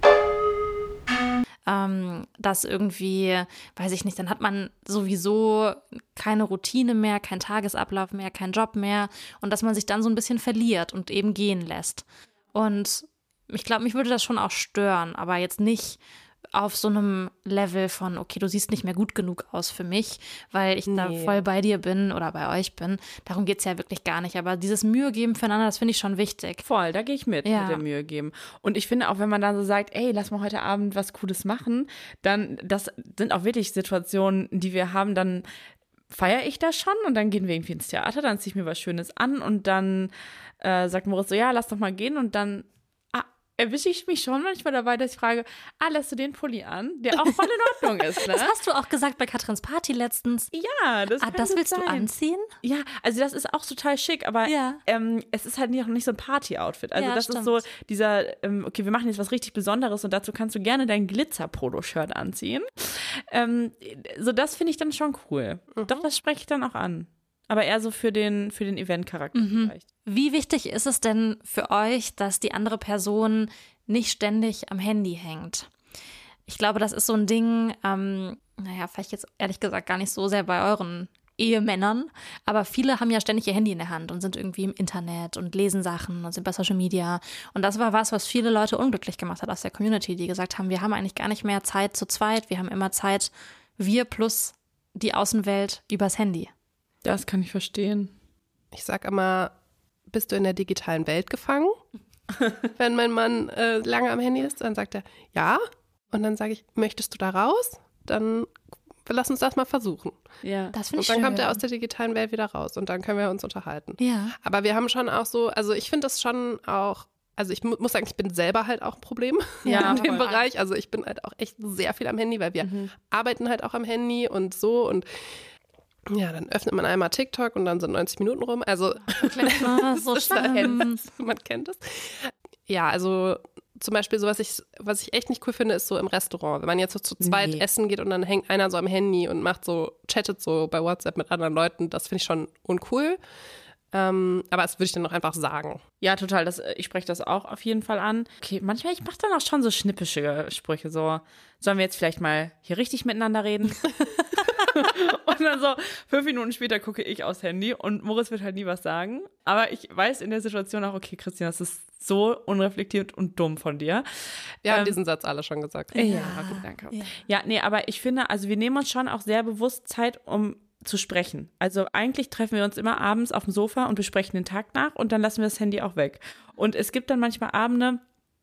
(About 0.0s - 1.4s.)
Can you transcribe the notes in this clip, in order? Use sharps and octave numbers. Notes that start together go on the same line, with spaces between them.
G#3 G#4 D5 F5
B3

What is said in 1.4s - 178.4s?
Ähm, dass irgendwie, weiß ich nicht, dann hat man sowieso keine Routine mehr, kein Tagesablauf mehr, kein Job mehr und dass man sich dann so ein bisschen verliert und eben gehen lässt. Und ich glaube, mich würde das schon auch stören, aber jetzt nicht auf so einem Level von, okay, du siehst nicht mehr gut genug aus für mich, weil ich da Nee. voll bei dir bin oder bei euch bin. Darum geht's ja wirklich gar nicht. Aber dieses Mühe geben füreinander, das finde ich schon wichtig. Voll, da gehe ich mit, Ja. mit der Mühe geben. Und ich finde auch, wenn man dann so sagt, ey, lass mal heute Abend was Cooles machen, dann, das sind auch wirklich Situationen, die wir haben, dann feiere ich das schon und dann gehen wir irgendwie ins Theater, dann ziehe ich mir was Schönes an und dann äh, sagt Moritz so, ja, lass doch mal gehen und dann erwische ich mich schon manchmal dabei, dass ich frage, ah, lässt du den Pulli an, der auch voll in Ordnung ist, ne? Das hast du auch gesagt bei Katrins Party letztens. Ja, das Ah, das willst du sein. anziehen? Ja, also das ist auch total schick, aber Ja. ähm, es ist halt nicht, nicht so ein Party-Outfit. Also Ja, das stimmt. ist so dieser, ähm, okay, wir machen jetzt was richtig Besonderes und dazu kannst du gerne dein Glitzer-Polo-Shirt anziehen. Ähm, so das finde ich dann schon cool. Mhm. Doch, das spreche ich dann auch an. Aber eher so für den, für den Event-Charakter Mhm. vielleicht. Wie wichtig ist es denn für euch, dass die andere Person nicht ständig am Handy hängt? Ich glaube, das ist so ein Ding, ähm, naja, vielleicht jetzt ehrlich gesagt gar nicht so sehr bei euren Ehemännern, aber viele haben ja ständig ihr Handy in der Hand und sind irgendwie im Internet und lesen Sachen und sind bei Social Media. Und das war was, was viele Leute unglücklich gemacht hat aus der Community, die gesagt haben, wir haben eigentlich gar nicht mehr Zeit zu zweit, wir haben immer Zeit, wir plus die Außenwelt übers Handy. Das kann ich verstehen. Ich sag immer, bist du in der digitalen Welt gefangen? Wenn mein Mann äh, lange am Handy ist, dann sagt er, ja. Und dann sage ich, möchtest du da raus? Dann lass uns das mal versuchen. Ja. Das finde Und ich dann schön. kommt er aus der digitalen Welt wieder raus und dann können wir uns unterhalten. ja. Aber wir haben schon auch so, also ich finde das schon auch, also ich mu muss sagen, ich bin selber halt auch ein Problem Ja, in dem voll. Bereich. Also ich bin halt auch echt sehr viel am Handy, weil wir arbeiten halt auch am Handy und so und ja, dann öffnet man einmal TikTok und dann sind 90 Minuten rum. Also Ah, so ist halt- schlimm. man kennt es. Ja, also zum Beispiel so, was ich, was ich echt nicht cool finde, ist so im Restaurant. Wenn man jetzt so zu zweit Nee. essen geht und dann hängt einer so am Handy und macht so, chattet so bei WhatsApp mit anderen Leuten, das finde ich schon uncool. Ähm, aber das würde ich dann auch einfach sagen. Ja, total. Das, äh, ich spreche das auch auf jeden Fall an. Okay, manchmal, ich mache dann auch schon so schnippische Sprüche. So, sollen wir jetzt vielleicht mal hier richtig miteinander reden? und dann so, fünf Minuten später gucke ich aufs Handy und Moritz wird halt nie was sagen. Aber ich weiß in der Situation auch, okay, Christian, das ist so unreflektiert und dumm von dir. Wir haben Ähm, diesen Satz alle schon gesagt. Ja, gut, danke. Ja. nee, aber ich finde, also wir nehmen uns schon auch sehr bewusst Zeit, um zu sprechen. Also eigentlich treffen wir uns immer abends auf dem Sofa und besprechen den Tag nach und dann lassen wir das Handy auch weg. Und es gibt dann manchmal Abende,